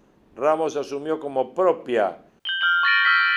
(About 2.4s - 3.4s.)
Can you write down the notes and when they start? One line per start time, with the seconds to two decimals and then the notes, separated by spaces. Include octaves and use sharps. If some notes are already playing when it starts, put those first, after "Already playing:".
2.45 G6 F#7 G7
2.61 F6 G6 F#7
2.83 C#6 A6 A#6 D7
3.05 E6 F6 B6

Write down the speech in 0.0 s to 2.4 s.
Ramos asumió como propia